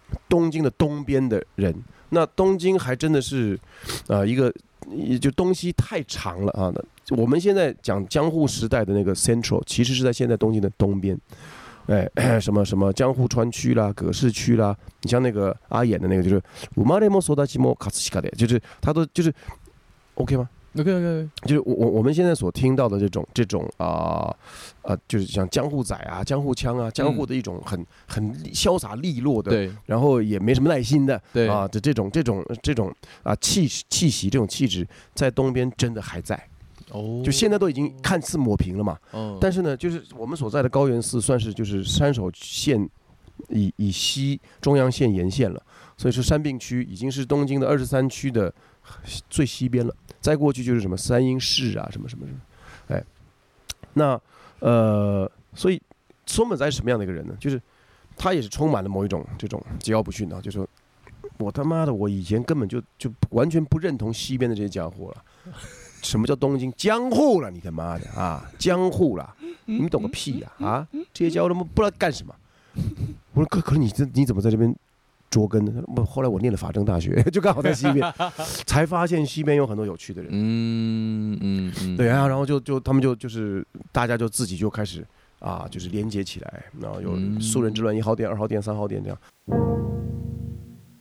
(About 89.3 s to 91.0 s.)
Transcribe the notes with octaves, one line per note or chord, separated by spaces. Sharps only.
D#2 G#2 C3 F3 A#3